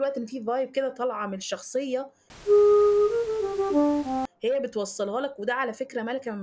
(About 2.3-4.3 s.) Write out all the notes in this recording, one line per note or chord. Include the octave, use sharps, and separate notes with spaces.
G#4
A#4
A4
G4
G4
D4
C4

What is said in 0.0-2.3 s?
الوقت إن في فايب كده طالعة من الشخصية